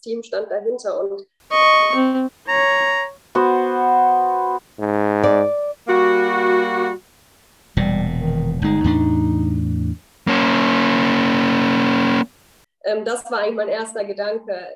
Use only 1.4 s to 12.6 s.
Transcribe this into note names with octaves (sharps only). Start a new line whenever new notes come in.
D#5 C#6
C4
C#5 A#5
B3 F#4 C5
G#2
D5
G3 A#3 F#4
E1 A#2 G3
D#3
G1 G#3 D#4
E2 A2 D4
A#3 C#4